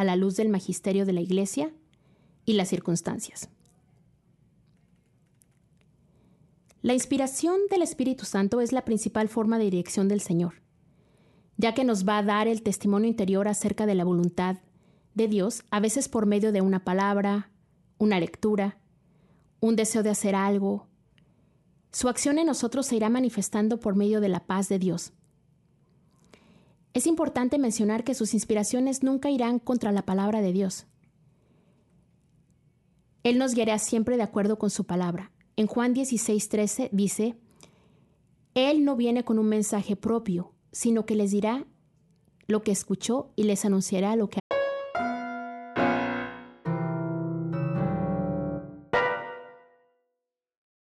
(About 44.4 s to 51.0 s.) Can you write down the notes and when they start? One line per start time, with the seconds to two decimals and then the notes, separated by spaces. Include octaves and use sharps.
44.51 C#5
44.95 B3 F5
45.76 A#1 A#3 B3 C#4 F5
46.65 C3 E3 F4 A#4
47.52 C#3 E6
47.75 D2 A2 F#3 G3
48.93 B4 D5 F5 G5 A#5 B5